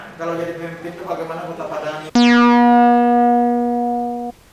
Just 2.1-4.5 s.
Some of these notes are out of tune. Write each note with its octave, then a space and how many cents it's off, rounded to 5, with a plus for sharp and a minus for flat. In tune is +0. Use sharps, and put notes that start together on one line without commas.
B3 -45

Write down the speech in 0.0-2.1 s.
kalau jadi pemimpin itu bagaimana kota Padang ini